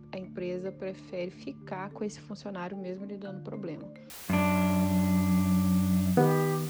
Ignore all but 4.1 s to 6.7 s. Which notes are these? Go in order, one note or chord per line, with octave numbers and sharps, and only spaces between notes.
F#2 D4
D#3 B3 G4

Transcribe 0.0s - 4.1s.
a empresa prefere ficar com esse funcionário mesmo lhe dando problema.